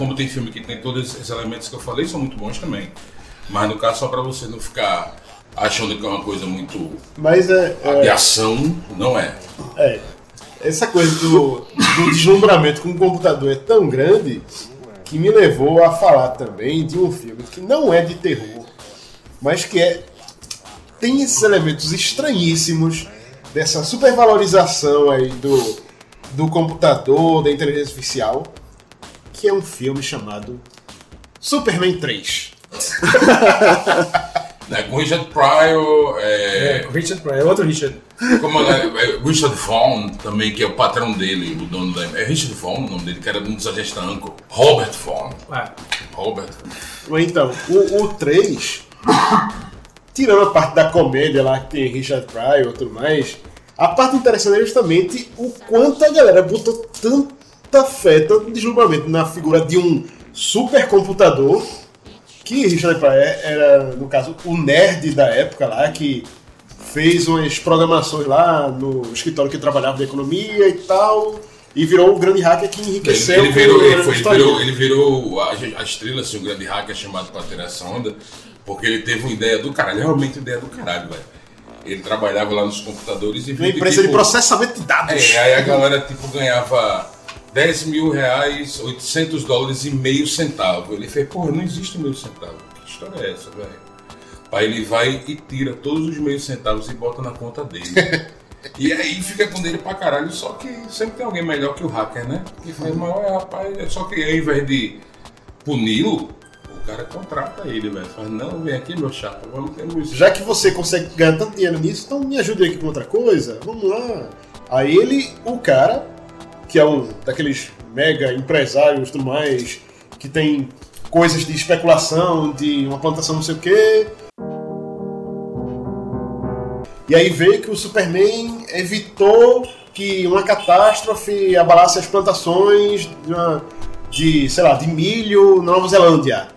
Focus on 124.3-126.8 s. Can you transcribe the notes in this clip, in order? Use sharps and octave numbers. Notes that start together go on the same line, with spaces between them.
D#3 G3 A#3
D#3 G3 A#3
D#3 G3 A#3
D#3 G3 A#3
C#2 B2 G3 B3
C#2 B2 G3 B3
C#2 B2 G3 B3
C#2 B2 G3 B3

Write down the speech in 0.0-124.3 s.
Como tem filme que tem todos esses elementos que eu falei, são muito bons também. Mas no caso, só pra você não ficar achando que é uma coisa muito Mas é, de é, ação, não é. é, essa coisa do, do deslumbramento com o computador é tão grande que me levou a falar também de um filme que não é de terror, mas que é tem esses elementos estranhíssimos dessa supervalorização aí do, do computador, da inteligência artificial, que é um filme chamado Superman 3. Né, Com Richard Pryor, é, É, o Richard Pryor, é outro Richard. como é, é, Richard Vaughn também, que é o patrão dele, o dono da. É Richard Vaughn o nome dele, que era um dos agentes da Uncle. Robert Vaughn. Ah, Robert. Então, o, o 3, tirando a parte da comédia lá que tem Richard Pryor e tudo mais, a parte interessante é justamente o quanto a galera botou tanta fé, tanto deslumbramento na figura de um supercomputador que Richard Pryor era, no caso, o nerd da época lá, que fez umas programações lá no escritório que trabalhava de economia e tal, e virou um grande hacker que enriqueceu ele virou, ele, foi- ele virou, ele virou a, a estrela, assim, um grande hacker chamado pra ter essa onda, porque ele teve uma ideia do caralho, realmente ideia do caralho, velho. Ele trabalhava lá nos computadores e Uma empresa de tipo, processamento de dados. É, aí a galera tipo ganhava 10 mil reais, 800 dólares e meio centavo. Ele fez, porra, não existe meio centavo. Que história é essa, velho? Aí ele vai e tira todos os meios centavos e bota na conta dele. e aí fica com dele pra caralho, só que sempre tem alguém melhor que o hacker, né? Que faz, mas olha, rapaz, é só que ao invés de puni-lo, o cara contrata ele, velho. Fala, não, vem aqui, meu chapa, vamos ter um Já que você consegue ganhar tanto dinheiro nisso, então me ajude aqui com outra coisa. Vamos lá. Aí ele, o cara, que é um daqueles mega empresários tudo mais, que tem coisas de especulação, de uma plantação não sei o quê.